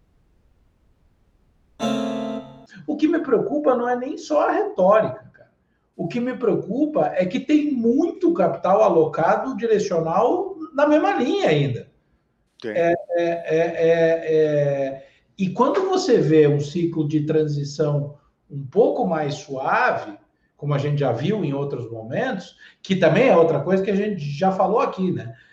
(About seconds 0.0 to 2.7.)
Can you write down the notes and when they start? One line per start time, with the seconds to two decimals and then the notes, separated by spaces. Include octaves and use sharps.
1.80 C#3 A3 A#3 C4 C#4